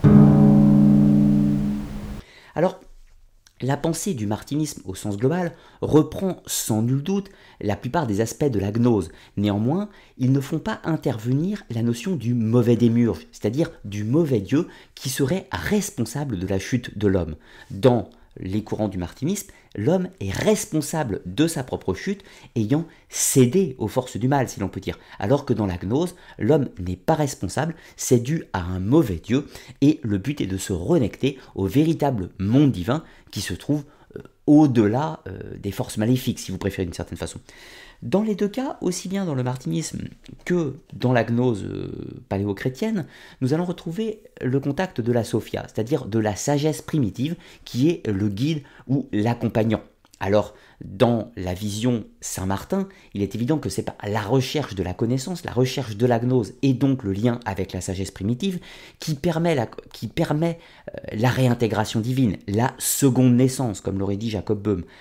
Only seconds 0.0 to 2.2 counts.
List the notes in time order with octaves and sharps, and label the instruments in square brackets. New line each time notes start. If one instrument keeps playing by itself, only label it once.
[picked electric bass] D3 G#3